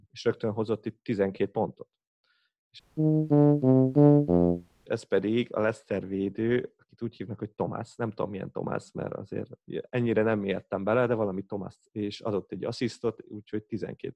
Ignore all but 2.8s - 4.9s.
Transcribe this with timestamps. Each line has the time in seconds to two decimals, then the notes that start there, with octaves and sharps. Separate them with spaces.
2.98 D#3
3.30 D3
3.63 C3
3.96 D3
4.28 F2